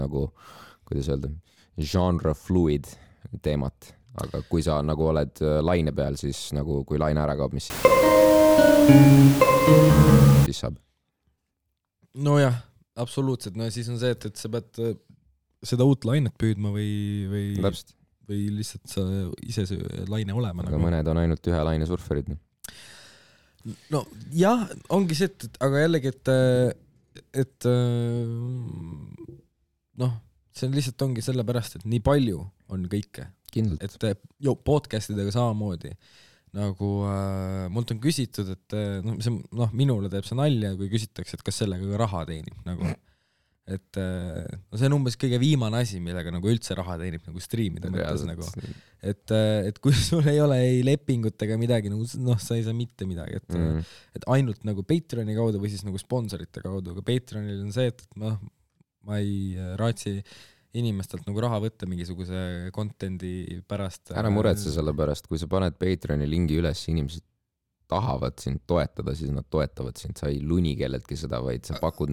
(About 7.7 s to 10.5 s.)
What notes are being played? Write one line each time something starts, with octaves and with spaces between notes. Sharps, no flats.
C5
D#4
D4
C#3
C5
D#3
D2
C#2